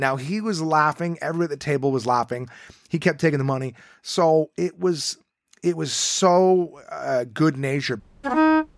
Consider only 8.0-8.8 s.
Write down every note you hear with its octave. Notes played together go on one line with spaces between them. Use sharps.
C#4
B3
D#4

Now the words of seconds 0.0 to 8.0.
Now he was laughing. Everybody at the table was laughing. He kept taking the money. So it was it was so uh, good natured.